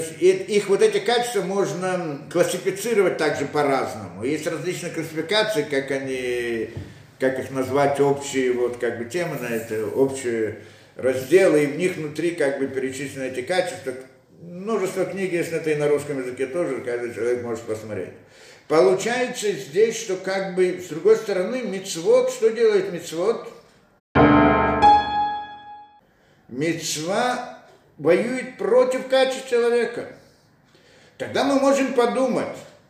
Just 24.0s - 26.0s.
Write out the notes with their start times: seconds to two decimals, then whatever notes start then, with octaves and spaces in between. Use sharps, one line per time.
24.15 E1 D2
24.82 G#5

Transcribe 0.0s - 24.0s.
То есть их вот эти качества можно классифицировать также по-разному. Есть различные классификации, как они, как их назвать, общие вот как бы темы на это, общие разделы, и в них внутри как бы перечислены эти качества, множество книг есть на это и на русском языке тоже, каждый человек может посмотреть. Получается здесь, что как бы, с другой стороны, мицвод, что делает мицвод?